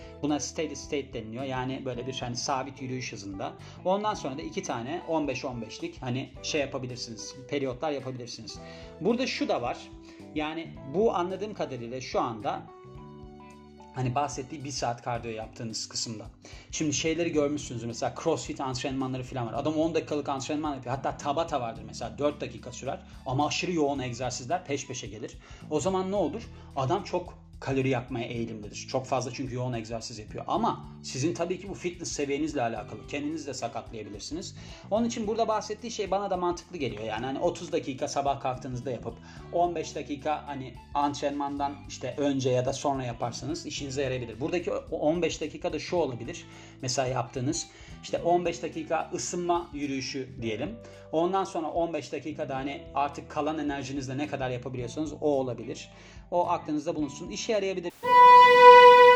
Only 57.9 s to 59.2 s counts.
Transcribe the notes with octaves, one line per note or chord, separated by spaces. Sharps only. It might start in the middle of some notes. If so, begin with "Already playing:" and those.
B4